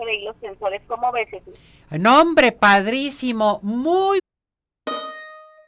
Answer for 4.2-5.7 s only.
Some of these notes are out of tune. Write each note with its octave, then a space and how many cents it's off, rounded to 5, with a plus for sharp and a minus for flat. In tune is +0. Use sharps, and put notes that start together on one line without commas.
D#5 +0 D#6 +0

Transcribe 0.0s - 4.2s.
de hilos sensores. ¿Cómo ves? No, hombre, padrísimo. Muy